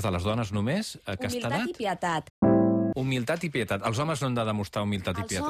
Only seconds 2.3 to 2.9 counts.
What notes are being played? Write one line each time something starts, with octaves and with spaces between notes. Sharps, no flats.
A2 G3 C4 E4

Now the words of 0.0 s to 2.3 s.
de les dones només, eh, castedat? Humilitat i pietat.